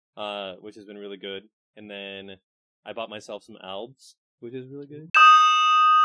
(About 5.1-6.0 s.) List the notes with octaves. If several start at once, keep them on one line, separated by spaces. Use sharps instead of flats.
D#6 G6 E7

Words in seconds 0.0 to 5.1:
uh, which has been really good. And then I bought myself some albs, which is really good.